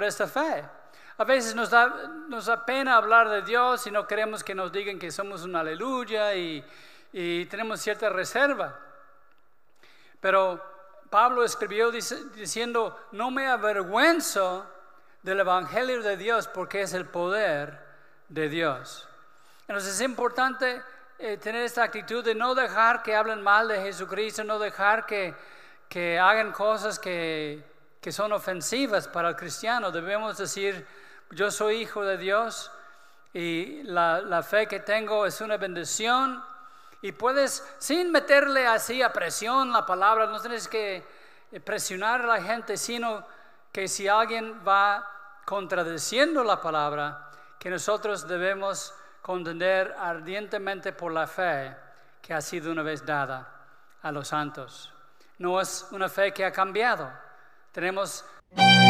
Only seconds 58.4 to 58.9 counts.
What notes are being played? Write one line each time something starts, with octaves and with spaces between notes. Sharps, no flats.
B2 F#3 G5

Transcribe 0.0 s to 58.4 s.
esta fe. A veces nos da, nos da pena hablar de Dios y no queremos que nos digan que somos un aleluya y tenemos cierta reserva. Pero Pablo escribió diciendo, no me avergüenzo del Evangelio de Dios porque es el poder de Dios. Entonces es importante eh, tener esta actitud de no dejar que hablen mal de Jesucristo, no dejar que, que hagan cosas que, que son ofensivas para el cristiano. Debemos decir, yo soy hijo de Dios y la, la fe que tengo es una bendición. Y puedes, sin meterle así a presión la palabra, no tienes que presionar a la gente, sino que si alguien va contradiciendo la palabra, que nosotros debemos contender ardientemente por la fe que ha sido una vez dada a los santos. No es una fe que ha cambiado. Tenemos